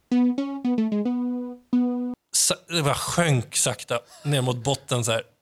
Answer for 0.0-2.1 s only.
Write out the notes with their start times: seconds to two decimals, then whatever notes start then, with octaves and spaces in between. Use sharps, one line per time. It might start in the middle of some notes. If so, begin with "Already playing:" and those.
0.11 B3
0.38 C#4
0.65 B3
0.78 A3
0.92 G#3
1.05 B3
1.73 B3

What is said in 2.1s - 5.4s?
det bara sjönk sakta ner mot botten så här.